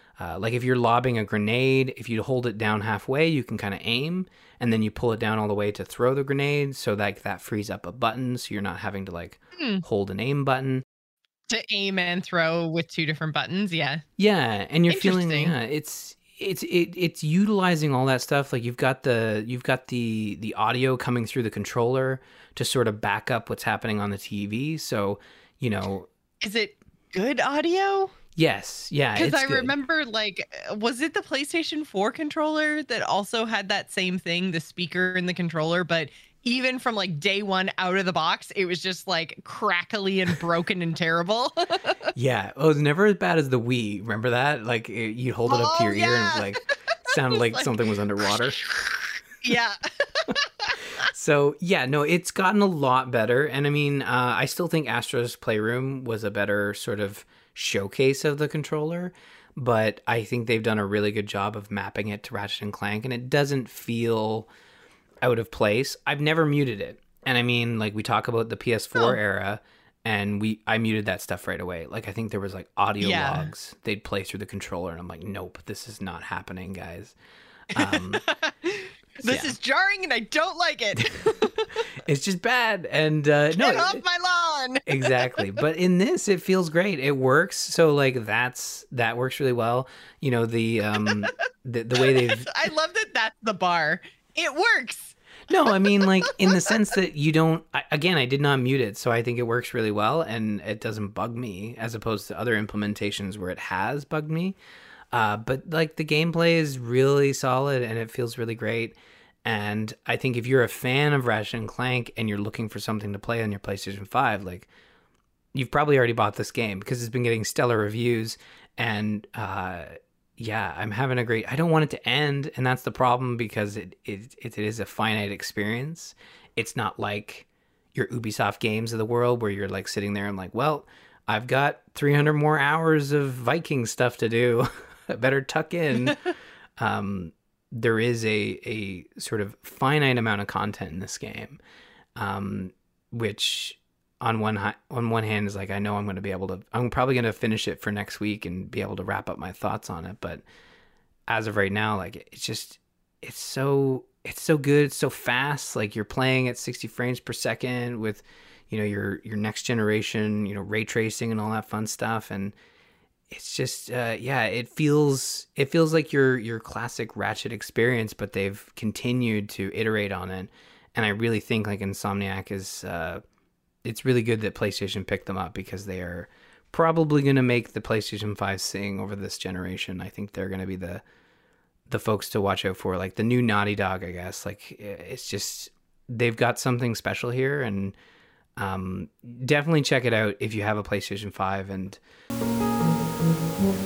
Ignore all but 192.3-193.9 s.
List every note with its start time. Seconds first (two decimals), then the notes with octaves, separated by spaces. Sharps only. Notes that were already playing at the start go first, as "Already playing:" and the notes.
Already playing: A#2 C#4
192.41 A#3
192.60 G#4
192.80 E3 A#3
193.00 A#3
193.19 E3 A#3
193.39 C#4
193.58 G2 G3